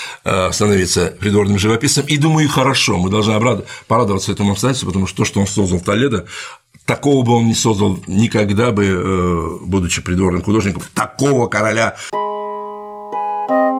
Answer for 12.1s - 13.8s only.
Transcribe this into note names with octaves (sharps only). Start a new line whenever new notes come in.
G#3 B5
B4 G#5
C4 D#5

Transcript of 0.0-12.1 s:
э, становиться придворным живописцем. И думаю, хорошо, мы должны порадоваться этому обстоятельству, потому что то, что он создал в Толедо, такого бы он не создал никогда бы, э, будучи придворным художником, такого короля,